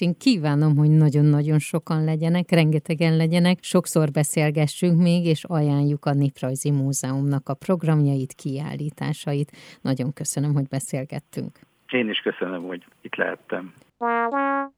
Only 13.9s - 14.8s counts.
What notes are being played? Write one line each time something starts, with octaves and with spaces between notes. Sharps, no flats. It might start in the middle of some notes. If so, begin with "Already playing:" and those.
A#3
C#4